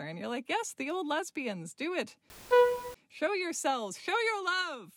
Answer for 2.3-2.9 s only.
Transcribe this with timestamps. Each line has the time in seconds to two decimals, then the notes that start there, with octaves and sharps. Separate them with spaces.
2.51 B4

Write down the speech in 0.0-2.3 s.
And you're like, yes, the old lesbians, do it.